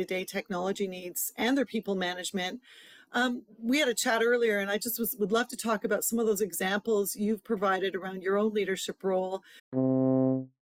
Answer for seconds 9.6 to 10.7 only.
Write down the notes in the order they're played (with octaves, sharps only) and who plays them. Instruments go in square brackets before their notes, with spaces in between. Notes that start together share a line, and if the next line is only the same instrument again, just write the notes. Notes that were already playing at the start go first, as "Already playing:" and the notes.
[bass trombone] C3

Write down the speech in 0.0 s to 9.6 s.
day technology needs and their people management. Um, we had a chat earlier, and I just was, would love to talk about some of those examples you've provided around your own leadership role